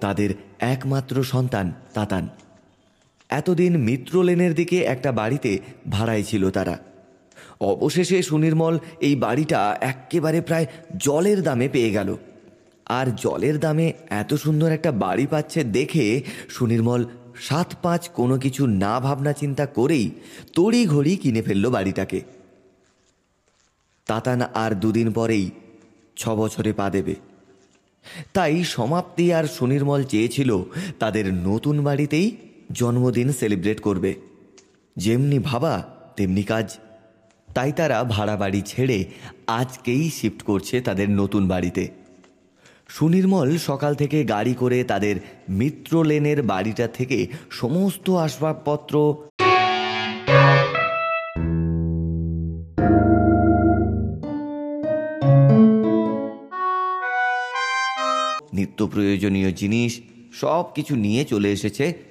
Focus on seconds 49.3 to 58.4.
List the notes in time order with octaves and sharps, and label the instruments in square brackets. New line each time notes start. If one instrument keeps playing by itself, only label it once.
[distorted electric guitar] A2 [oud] F#4
[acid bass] C#3 [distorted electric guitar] E3 [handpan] B4 C#5 D5
[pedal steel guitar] E5
[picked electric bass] E2
[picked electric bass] D#2 G#2 [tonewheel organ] D#4 E4 F5
[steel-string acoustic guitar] D4
D#4
C#3
A3
E4
C#4
[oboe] F#4
[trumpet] B4 [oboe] F#5
[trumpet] G5 [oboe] C6
[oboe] C4 [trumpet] D#5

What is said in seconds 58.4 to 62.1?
নিত্য প্রয়োজনীয় জিনিস সব কিছু নিয়ে চলে এসেছে